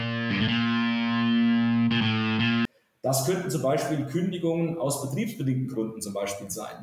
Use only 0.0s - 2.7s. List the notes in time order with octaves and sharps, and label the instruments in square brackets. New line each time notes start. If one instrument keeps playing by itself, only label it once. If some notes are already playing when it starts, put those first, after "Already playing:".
Already playing: [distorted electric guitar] A#2
G2
A2
A#2
A#2
A2
A#2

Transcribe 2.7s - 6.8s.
Das könnten zum Beispiel Kündigungen aus betriebsbedingten Gründen zum Beispiel sein.